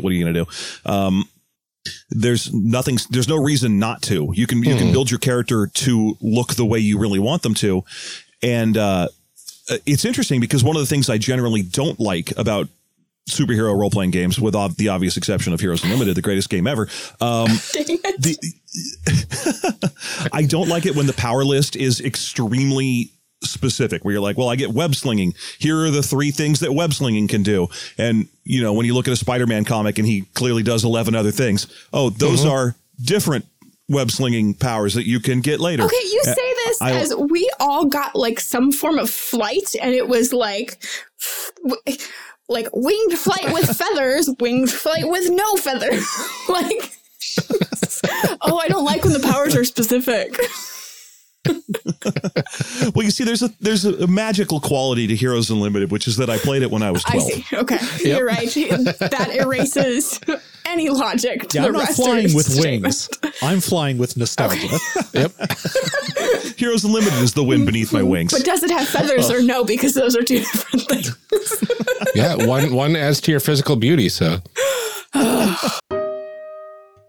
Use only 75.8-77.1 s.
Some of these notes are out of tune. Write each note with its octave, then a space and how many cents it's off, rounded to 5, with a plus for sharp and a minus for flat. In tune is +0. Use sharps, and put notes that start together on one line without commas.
G4 +0 D#5 +0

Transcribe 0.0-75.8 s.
what are you going to do? Um, there's nothing there's no reason not to. You can you can build your character to look the way you really want them to. And uh it's interesting because one of the things i generally don't like about superhero role-playing games with ob- the obvious exception of heroes unlimited the greatest game ever. Um the i don't like it when the power list is extremely specific where you're like well i get web slinging. Here are the three things that web slinging can do. And you know when you look at a spider-man comic and he clearly does 11 other things oh those are different web slinging powers that you can get later. Okay, you say this I- as we all got like some form of flight, and it was like, w- like winged flight with feathers, winged flight with no feathers. like, oh, I don't like when the powers are specific. well you see there's a there's a, magical quality to heroes unlimited which is that i played it when i was I 12 see. Okay, you're right. That erases any logic to yeah, the I'm not rest of flying your with statement. wings. I'm flying with nostalgia. Yep. heroes unlimited is the wind beneath my wings But does it have feathers oh. or no? Because those are two different things. Yeah. One one adds to your physical beauty. So